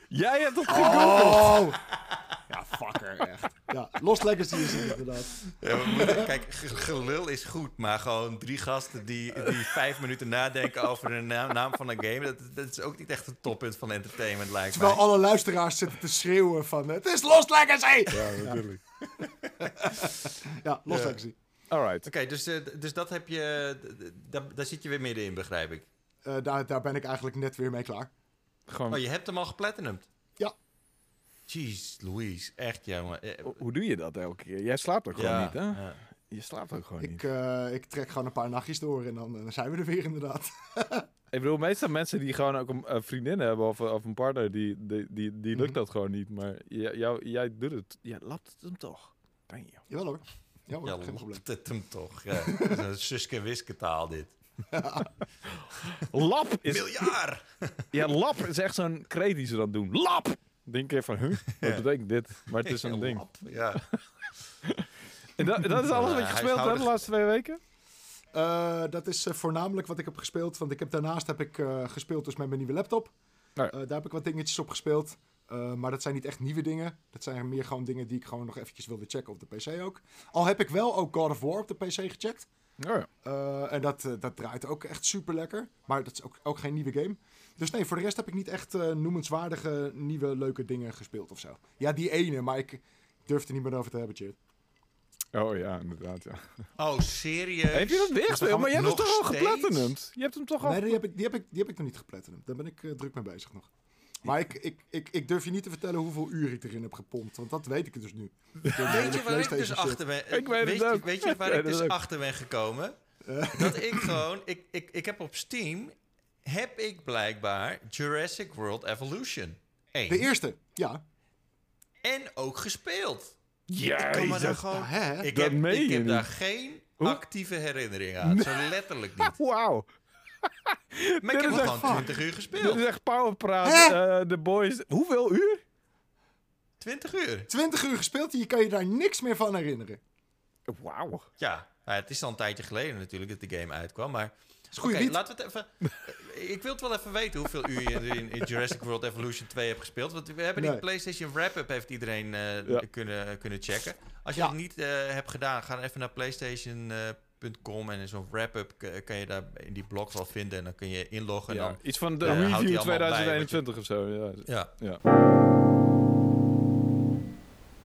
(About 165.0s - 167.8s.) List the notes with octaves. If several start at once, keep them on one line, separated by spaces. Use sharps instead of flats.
A2 C#3 F#3 A#3 C4 D4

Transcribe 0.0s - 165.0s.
Jij hebt het gegoogeld. Oh! Ja, fucker, echt. Ja, Lost Legacy is het inderdaad. Ja, moeten- kijk, ge- gelul is goed, maar gewoon drie gasten die, die vijf minuten nadenken over de naam, naam van een game, dat, dat is ook niet echt het toppunt van entertainment, lijkt Terwijl mij. alle luisteraars zitten te schreeuwen van... Het is Lost Legacy! Ja, natuurlijk. Ja, Lost Ja. Legacy. Alright. Oké, dus, eh, dus dat heb je, daar, daar zit je weer middenin, begrijp ik. Eh, daar, daar ben ik eigenlijk net weer mee klaar. Gewoon, Oh, je hebt hem al geplatinumd? Ja. Jeez, Louise, echt jongen. Eh, ho- hoe doe je dat elke keer? Jij slaapt ook gewoon ja, niet, hè? ja. Je slaapt ook gewoon Ik, niet. eh, ik trek gewoon een paar nachtjes door en dan, eh, dan zijn we er weer inderdaad. Ik bedoel, meestal mensen die gewoon ook een uh, vriendin hebben of, of een partner, die, die, die, die lukt Mhm. dat gewoon niet. Maar jij, jou, jij doet het. Ja, lapt het hem toch? Kan je. Jawel hoor. Ja hoor, Ja, geen probleem. lapt het hem toch. Ja. Dat is een Suske Wiske taal, dit. Lap is... Miljard! Ja, lap is echt zo'n kreet die ze dan doen. Lap! Denk je van, huh? Wat Ja. betekent dit? Maar het is een ding. Lap, Ja. En dat, dat is alles wat je Ja, gespeeld hebt de laatste twee weken? Eh, dat is eh, voornamelijk wat ik heb gespeeld. Want ik heb, daarnaast heb ik eh, gespeeld dus met mijn nieuwe laptop. Ja. Eh, daar heb ik wat dingetjes op gespeeld. Eh, maar dat zijn niet echt nieuwe dingen. Dat zijn meer gewoon dingen die ik gewoon nog eventjes wilde checken op de PC ook. Al heb ik wel ook God of War op de PC gecheckt. Oh, ja. Eh, en dat, eh, dat draait ook echt super lekker. Maar dat is ook, ook geen nieuwe game. Dus nee, voor de rest heb ik niet echt eh, noemenswaardige nieuwe leuke dingen gespeeld of zo. Ja, die ene, maar ik durf er niet meer over te hebben, Chert. Oh ja, inderdaad, ja. Oh, serieus? Heb je dat weer Dus Maar je we hebt nog toch al geplatinumd? Je hebt hem toch al... Nee, die heb, ik, die, heb ik, die heb ik nog niet geplatinumd. Daar ben ik eh, druk mee bezig nog. Maar ik, ik, ik, ik durf je niet te vertellen hoeveel uur ik erin heb gepompt. Want dat weet ik dus nu. Weet je waar ik dus achter ben? Ik weet je- ook. Weet je waar Ik ik weet dus achter ben gekomen? Dat ik gewoon... Ik, ik, ik heb op Steam... Heb ik blijkbaar Jurassic World Evolution 1. De eerste, ja. En ook gespeeld. Ja, Ik kan me daar gewoon... Ja, hè? Ik Dat heb, meen ik je heb niet. daar geen actieve herinnering aan. Zo letterlijk niet. Wauw. Maar ik Dit heb gewoon fuck. 20 uur Dit gespeeld. is echt powerpraat. Eh, De boys... Hoeveel uur? 20 uur. 20 uur gespeeld en je kan je daar niks meer van herinneren. Wauw. Ja, nou, het is al een tijdje geleden natuurlijk dat de game uitkwam, maar... Is wiet. laten we het even... ik wil het wel even weten hoeveel uur je in, in Jurassic World Evolution 2 hebt gespeeld. Want we hebben die Nee. PlayStation Wrap-Up, heeft iedereen eh, Ja. kunnen, kunnen checken. Als je Ja. het niet eh, hebt gedaan, ga even naar PlayStation.com en in zo'n Wrap-Up kan je daar in die blog wel vinden. En dan kun je inloggen en Ja, dan... iets van de Ja, review allemaal bij, 2021 of zo. Ja. Ja, Ja.